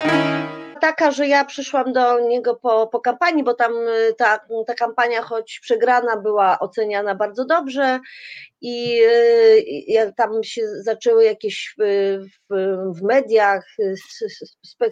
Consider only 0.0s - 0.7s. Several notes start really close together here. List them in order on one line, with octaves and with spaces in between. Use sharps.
D#4 D#3 E4 C#4